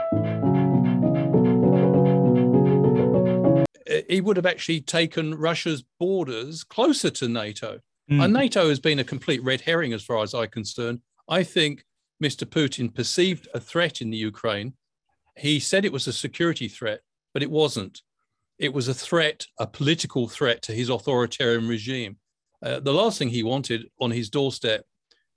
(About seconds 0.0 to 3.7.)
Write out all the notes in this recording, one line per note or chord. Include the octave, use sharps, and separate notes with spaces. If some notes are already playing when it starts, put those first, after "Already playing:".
Already playing: E5
A2 E3
C#3 F#3
B2 F#3
C#3 E3 D#5
B2 F#3 A4
C#3 F#3 B4
C#5
B4
C#3 F#3 B4
B2 F#3
C#3 F#3 G#4
G#4
B2 F#3 A4
B4
B2 F#3 C#5
C#3 E3 C#5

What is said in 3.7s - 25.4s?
he would have actually taken Russia's borders closer to NATO. Mm. And NATO has been a complete red herring as far as I'm concerned. I think Mr. Putin perceived a threat in the Ukraine. He said it was a security threat, but it wasn't. It was a threat, a political threat to his authoritarian regime. Uh, the last thing he wanted on his doorstep,